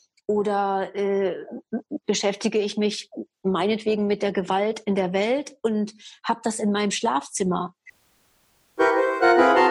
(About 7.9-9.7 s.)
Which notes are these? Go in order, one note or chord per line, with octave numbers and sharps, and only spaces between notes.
E4 G4 A#4 B4 C#6 G6
C5
F4 A#4 F#5 F#6
C4 E4 G#4 B4 F5 B5
F#4 A5 A#5 C6